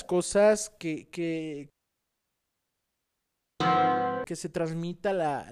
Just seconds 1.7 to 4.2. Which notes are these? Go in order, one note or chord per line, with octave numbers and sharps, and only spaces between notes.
G#2 F3 B3 C4